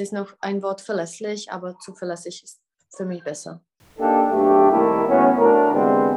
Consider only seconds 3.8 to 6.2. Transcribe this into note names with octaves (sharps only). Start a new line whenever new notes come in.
A#3 D4 D#4 G4 A4
B1 G2 A3 D4 G4
C2 D#3 A3 A#3 E4 A#4
A2 E3 F#3 B3 C#4
A2 D4 F#4 A#4
D3 E3 G3 G#3 B3 C4